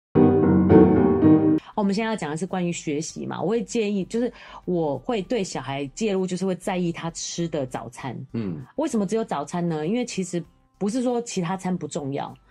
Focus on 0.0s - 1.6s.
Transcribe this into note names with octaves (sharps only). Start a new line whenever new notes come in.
G2 D#3 G3 B3
F#1
E2 D#3 F#3 A3
D#2
D#3 G3 D#4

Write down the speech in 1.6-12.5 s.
我们现在要讲的是关于学习嘛，我会建议，就是我会对小孩介入，就是会在意他吃的早餐。嗯，为什么只有早餐呢？因为其实不是说其他餐不重要。